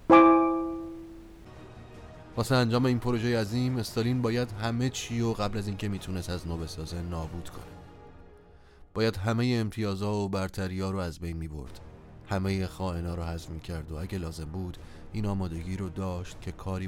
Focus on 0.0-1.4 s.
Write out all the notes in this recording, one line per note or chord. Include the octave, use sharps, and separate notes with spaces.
E4 C5 G#5 D6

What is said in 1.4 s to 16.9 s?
واسه انجام این پروژه عظیم استالین باید همه چی و قبل از اینکه می‌تونست از نو بسازه نابود کنه. باید همه امتیازها و برتریا رو از بین می‌برد. همه خائنا رو حذف می‌کرد و اگه لازم بود این آمادگی رو داشت که کاری